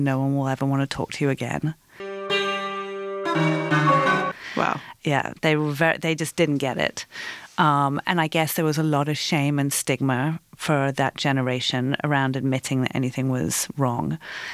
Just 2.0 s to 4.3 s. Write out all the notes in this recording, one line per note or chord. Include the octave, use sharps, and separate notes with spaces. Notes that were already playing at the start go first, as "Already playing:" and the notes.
Already playing: G3 G4
G3 G4
E4
D#3 D#4
D3 D4
C3 C4
F#3 F#4